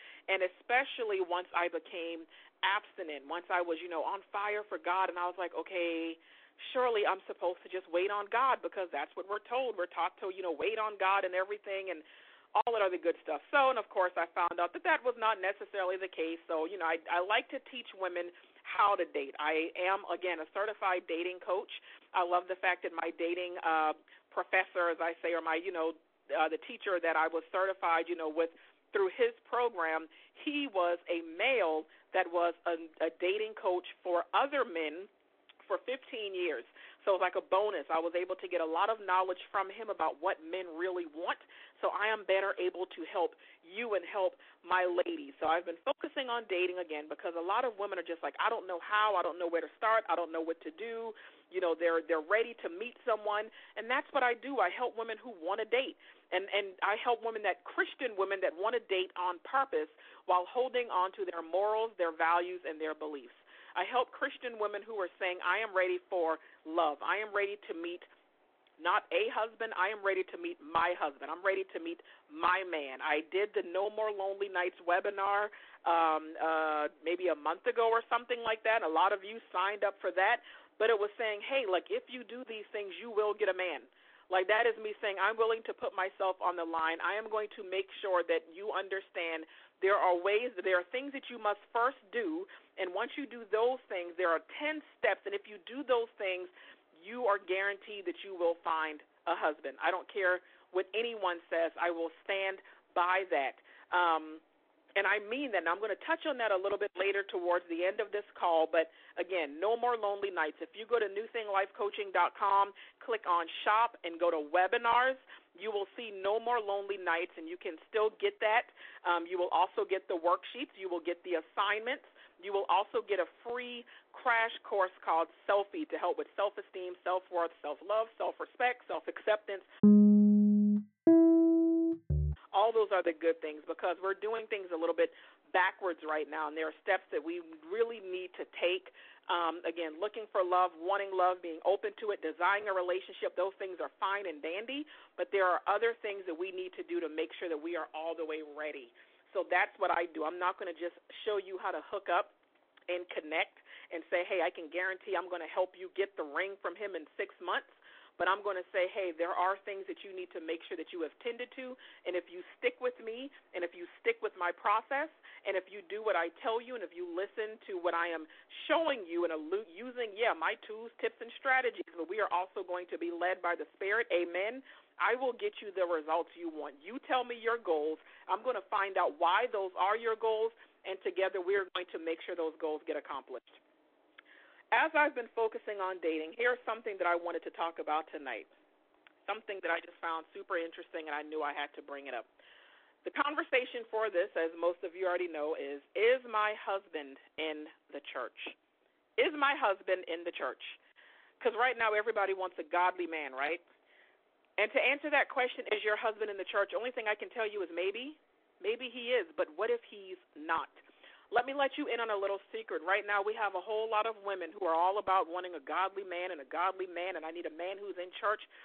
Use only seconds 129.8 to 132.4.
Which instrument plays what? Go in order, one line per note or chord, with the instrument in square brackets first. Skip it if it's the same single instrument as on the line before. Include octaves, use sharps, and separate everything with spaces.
[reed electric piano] G#3
E4
D2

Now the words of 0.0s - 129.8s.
And especially once I became abstinent, once I was, you know, on fire for God and I was like, okay, surely I'm supposed to just wait on God because that's what we're told. We're taught to, you know, wait on God and everything and all that other good stuff. So, and of course, I found out that that was not necessarily the case. So, you know, I, I like to teach women how to date. I am, again, a certified dating coach. I love the fact that my dating uh, professor, as I say, or my, you know, uh, the teacher that I was certified, you know, with through his program, he was a male that was a, a dating coach for other men for 15 years. So it's like a bonus. I was able to get a lot of knowledge from him about what men really want. So I am better able to help you and help my ladies. So I've been focusing on dating again because a lot of women are just like, I don't know how, I don't know where to start, I don't know what to do. You know, they're they're ready to meet someone, and that's what I do. I help women who want to date, and and I help women that Christian women that want to date on purpose while holding on to their morals, their values, and their beliefs. I help Christian women who are saying, I am ready for love. I am ready to meet not a husband. I am ready to meet my husband. I'm ready to meet my man. I did the No More Lonely Nights webinar um, uh, maybe a month ago or something like that. A lot of you signed up for that, but it was saying, hey, like if you do these things, you will get a man. Like that is me saying, I'm willing to put myself on the line. I am going to make sure that you understand there are ways, there are things that you must first do, and once you do those things, there are 10 steps, and if you do those things, you are guaranteed that you will find a husband. I don't care what anyone says, I will stand by that. Um, and I mean that. And I'm going to touch on that a little bit later towards the end of this call. But again, no more lonely nights. If you go to newthinglifecoaching.com, click on shop, and go to webinars, you will see no more lonely nights, and you can still get that. Um, you will also get the worksheets. You will get the assignments. You will also get a free crash course called Selfie to help with self esteem, self worth, self love, self respect, self acceptance.